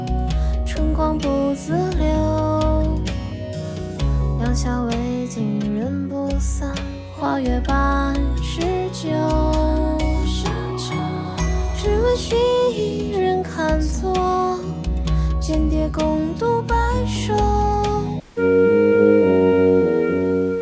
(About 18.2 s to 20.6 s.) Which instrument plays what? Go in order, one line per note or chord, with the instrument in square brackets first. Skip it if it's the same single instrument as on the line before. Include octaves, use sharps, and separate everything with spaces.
[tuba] F#2 [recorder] A#4
[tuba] G#2
G#2
F#2
F#2
E2
F#2